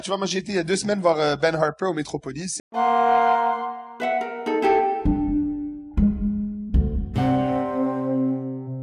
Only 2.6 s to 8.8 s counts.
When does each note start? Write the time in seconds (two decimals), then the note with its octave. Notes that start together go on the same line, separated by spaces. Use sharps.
2.75 A#3 F#5 C6
4.00 B4 E5 F#5
4.21 A#4
4.46 D#4 A4
4.62 E4 G4 A4
5.05 D4
5.97 G#3
6.74 D2
7.16 C3 C4 D5 F#5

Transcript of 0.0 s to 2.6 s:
Tu vois, moi, j'ai été il y a deux semaines voir euh, Ben Harper au Metropolis.